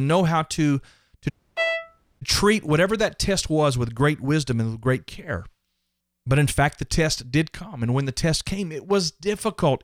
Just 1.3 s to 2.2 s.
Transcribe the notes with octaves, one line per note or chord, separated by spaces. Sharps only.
E5